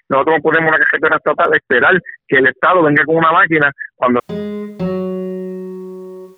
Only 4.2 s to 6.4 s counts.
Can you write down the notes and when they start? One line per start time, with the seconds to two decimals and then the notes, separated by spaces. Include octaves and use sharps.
4.29 G#3
4.79 F#3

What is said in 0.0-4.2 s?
Nosotros no ponemos una cajetera estatal, esperar que el Estado venga con una máquina cuando